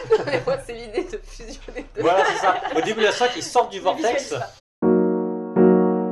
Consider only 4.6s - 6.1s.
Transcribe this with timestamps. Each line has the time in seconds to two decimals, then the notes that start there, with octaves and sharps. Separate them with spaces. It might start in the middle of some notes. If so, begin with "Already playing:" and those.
4.82 F#3 A#3 D#4 F#4
5.56 F#3 A#3 D#4 F#4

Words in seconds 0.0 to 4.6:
Mais moi, c'est l'idée de fusionner deux. Voilà, c'est ça. Au début, la 5, ils sortent du vortex